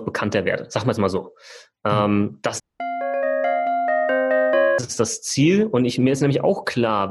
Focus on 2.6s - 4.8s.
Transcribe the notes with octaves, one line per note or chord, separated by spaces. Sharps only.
C4 F5
C#5
C#5
C4 D#5
F5
C4 F5
D#5
C4 C5
D#5
F4 C#5